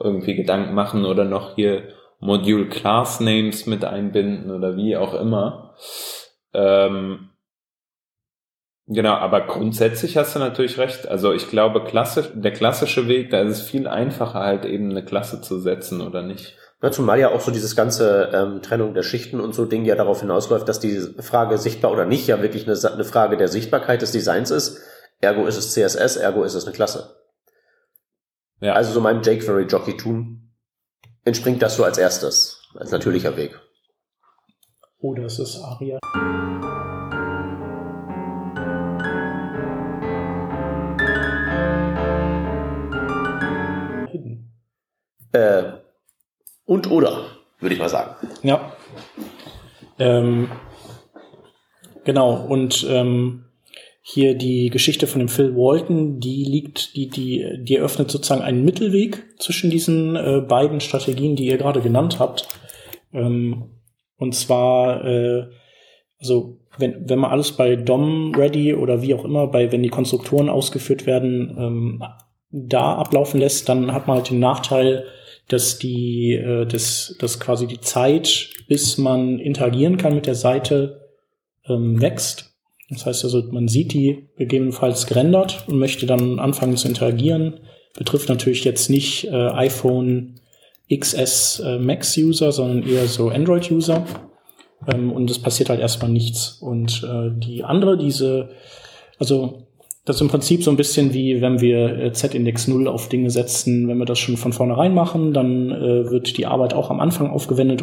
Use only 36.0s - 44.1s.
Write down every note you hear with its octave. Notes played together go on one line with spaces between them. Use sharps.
D6
F#2 C#3 F#3 A3 F6
F#1 F#2 C#3 G#3 D6
F#2 D3 F#3 A3 F6
F2 D3 G#3
F2 C#3 F#3
F1 F2 C#3 F3 G#3 F#6
F#6
F2 D3 F#3 A3 G#6
F1 F2 D3 G#3
F#1 F2 C#3 F3 A3
D2 C#3 F3
D2 C#3 G#3 A6
G#6
F#6
G#6
D2 D3 F3
D2 D3 F3
D2 C#3 G#3
F1 F2 C#3 F6
D6
F#6
F#2 D3 F#3 A3 G#6
B2 G#3